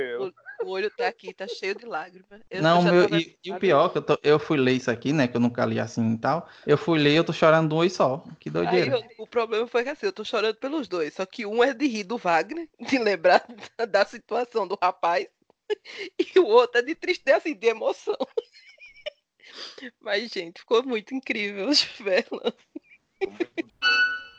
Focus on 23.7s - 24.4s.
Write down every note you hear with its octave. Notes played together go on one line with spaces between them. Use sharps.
E6 F#6